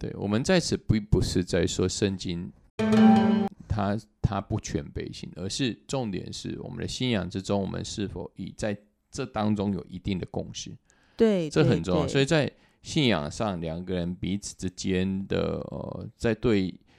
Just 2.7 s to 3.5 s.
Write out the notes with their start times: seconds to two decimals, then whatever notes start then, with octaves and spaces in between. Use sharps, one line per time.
2.79 A3
2.92 A3
2.97 G3
3.16 G3